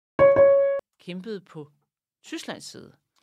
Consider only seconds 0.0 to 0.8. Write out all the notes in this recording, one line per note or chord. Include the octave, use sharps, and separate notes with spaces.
C#5
C#5